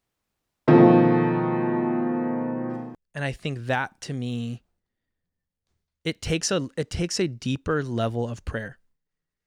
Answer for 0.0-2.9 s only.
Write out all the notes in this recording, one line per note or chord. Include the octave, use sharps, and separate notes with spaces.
B2 D#3 F3 A3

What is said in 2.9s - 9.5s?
and I think that to me it takes a it takes a deeper level of prayer.